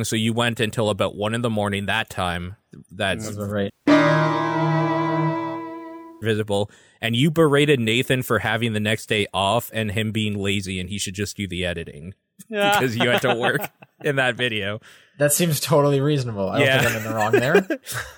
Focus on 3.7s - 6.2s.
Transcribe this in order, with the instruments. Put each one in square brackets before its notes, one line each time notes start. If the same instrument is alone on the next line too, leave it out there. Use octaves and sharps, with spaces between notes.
[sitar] A#2 [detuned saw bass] D#3 [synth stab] D4 D5 D#5 [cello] E4